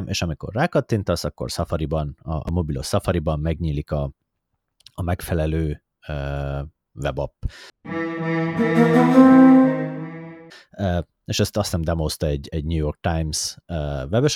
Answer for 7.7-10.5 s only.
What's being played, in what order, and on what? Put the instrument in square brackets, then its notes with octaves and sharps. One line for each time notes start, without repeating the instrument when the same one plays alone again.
[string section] E3
E3
[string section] E3 [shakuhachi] A#3
[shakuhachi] A#3
B3
C4
[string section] E3
D#3
E3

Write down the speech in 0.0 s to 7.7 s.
és amikor rákattintasz, akkor Safari-ban, a, a mobilos Safari-ban megnyílik a, a megfelelő uh, webapp.